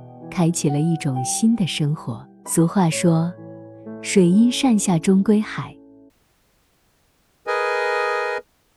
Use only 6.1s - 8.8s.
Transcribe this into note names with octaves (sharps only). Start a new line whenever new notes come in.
G#4 A#4 B4 D#5 G#5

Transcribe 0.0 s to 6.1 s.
开启了一种新的生活。俗话说：“水因善下终归海，